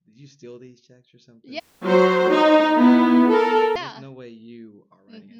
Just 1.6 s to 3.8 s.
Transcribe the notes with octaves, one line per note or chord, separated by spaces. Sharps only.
F#3 C5
D#4
B3 E4
A4 A#4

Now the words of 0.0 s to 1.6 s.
did you steal these checks or something?